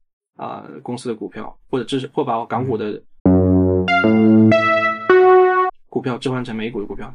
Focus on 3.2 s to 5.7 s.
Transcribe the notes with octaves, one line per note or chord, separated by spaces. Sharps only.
F#2
F5
A2
E5
F#4